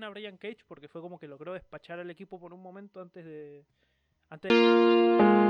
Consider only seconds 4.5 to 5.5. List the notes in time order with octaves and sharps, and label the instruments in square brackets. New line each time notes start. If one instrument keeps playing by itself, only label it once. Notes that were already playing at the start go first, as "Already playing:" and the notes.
Already playing: [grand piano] A#3 [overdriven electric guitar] F4
[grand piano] G#3